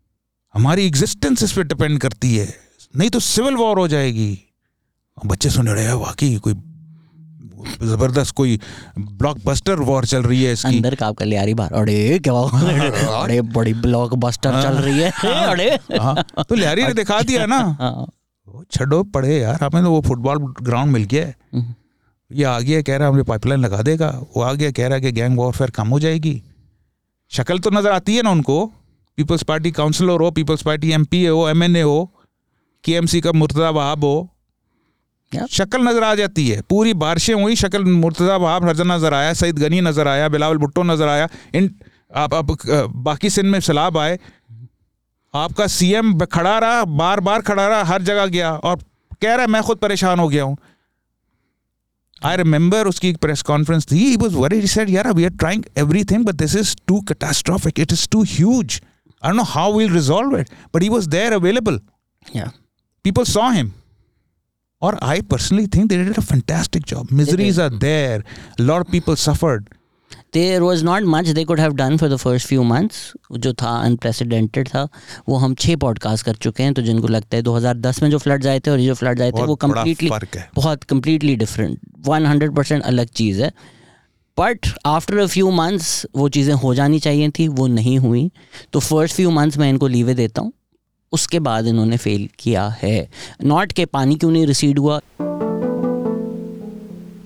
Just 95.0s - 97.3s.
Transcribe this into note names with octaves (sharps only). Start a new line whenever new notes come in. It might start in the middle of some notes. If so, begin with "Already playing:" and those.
F3 D4
A3 A4
F3
B3 B4
F3
B3 B4
F3 A3 A4
F3
G#3
F3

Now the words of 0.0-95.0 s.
हमारी एग्जिस्टेंस इस पर डिपेंड करती है। नहीं तो सिविल वॉर हो जाएगी। बच्चे सुन रहे हैं वाकई कोई ज़बरदस्त कोई ब्लॉकबस्टर वॉर चल रही है इसकी। अंदर का आपका लियारी बाहर अरे क्या अरे बड़ी ब्लॉक बस्टर चल रही है। अरे। हाँ तो लिहारी ने दिखा दिया ना। हाँ। छड़ो पड़े यार हमें तो वो फुटबॉल ग्राउंड मिल गया है। हम्म। ये आ गया कह रहा है हमें पाइपलाइन लगा देगा। वो आ गया कह रहा है कि गैंग वॉरफेयर कम हो जाएगी। शक्ल तो नज़र आती है ना उनको। पीपल्स पार्टी काउंसलर हो पीपल्स पार्टी एम पी हो एम एन ए हो के एम सी का मुर्तदा वहाब हो. शक्ल नज़र आ जाती है। पूरी बारिशें हुई शक्ल मुर्तजा वहाब नज़र नज़र आया सईद गनी नज़र आया बिलावल भुट्टो नज़र आया। इन आप, आप अ, बाकी सिंध में सैलाब आए। आपका सीएम खड़ा रहा बार बार खड़ा रहा हर जगह गया और कह रहा है मैं खुद परेशान हो गया हूँ। आई रिमेंबर उसकी एक प्रेस कॉन्फ्रेंस थी। He was worried he said यार we are trying everything but this is too catastrophic it is too huge I know how we'll resolve it but he was there available people saw him. Or i personally think they did a fantastic job. Miseries are there. A lot of people suffered. There was not much they could have done for the first few months जो था unprecedented था वो हम छः podcast कर चुके हैं तो जिनको लगता है 2010 में जो फ्लड्स आए थे और ये जो फ्लड्स आए थे वो कम्प्लीटली बहुत completely different one hundred percent अलग चीज़ है। But after a few months वो चीज़ें हो जानी चाहिए थी वो नहीं हुई। तो फ़र्स्ट फ्यू मंथ्स मैं इनको लीवे देता हूँ। उसके बाद इन्होंने फेल किया है। नॉट के पानी क्यों नहीं रिसीड हुआ?